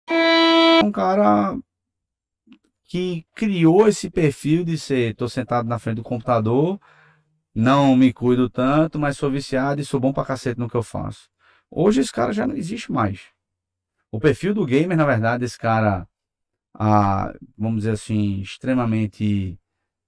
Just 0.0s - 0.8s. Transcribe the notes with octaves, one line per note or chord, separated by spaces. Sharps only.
E4